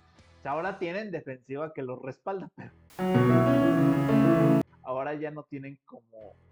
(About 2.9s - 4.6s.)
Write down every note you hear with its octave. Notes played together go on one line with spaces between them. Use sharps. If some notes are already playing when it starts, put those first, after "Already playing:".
F#3
B2
E4
C#4
E3
C#3
C#3
A3
E3
C#3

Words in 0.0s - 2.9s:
O sea, ahora tienen defensiva que los respalda, pero